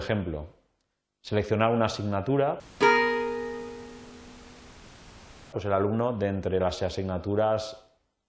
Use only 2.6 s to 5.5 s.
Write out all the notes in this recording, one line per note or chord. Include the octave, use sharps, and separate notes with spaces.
B3 G#4 A#4